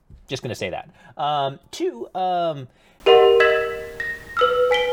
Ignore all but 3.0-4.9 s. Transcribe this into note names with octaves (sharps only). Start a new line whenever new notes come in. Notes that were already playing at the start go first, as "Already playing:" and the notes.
G4 A#4 D#5 F#5 C6
D#5 E6 G#6 B6 E7 F#7
A#6
B4 E6 F6
B4 G#5 B6 D7 G7